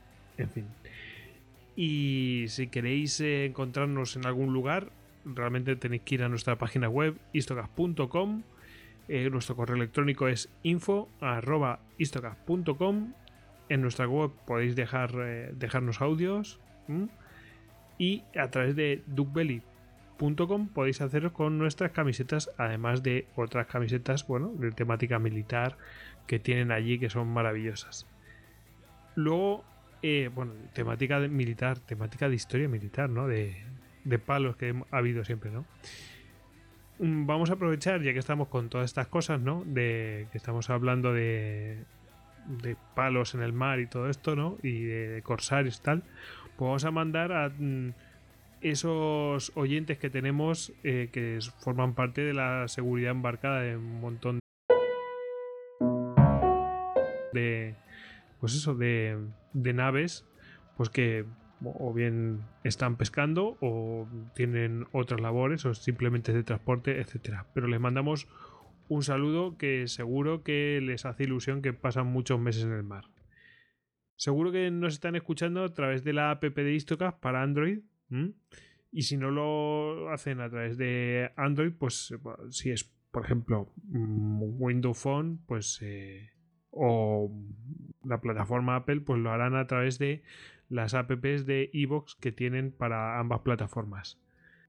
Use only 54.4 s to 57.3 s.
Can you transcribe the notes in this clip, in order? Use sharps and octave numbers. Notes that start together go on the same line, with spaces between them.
B4
B2
C#2
F#4
C5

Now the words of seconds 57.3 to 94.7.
de pues eso de, naves pues que o bien están pescando o tienen otras labores o simplemente de transporte etcétera pero les mandamos un saludo que seguro que les hace ilusión que pasan muchos meses en el mar seguro que nos están escuchando a través de la app de Istocast para Android. Y si no lo hacen a través de Android, pues si es, por ejemplo, Windows Phone, pues eh, o la plataforma Apple, pues lo harán a través de las apps de iVoox que tienen para ambas plataformas.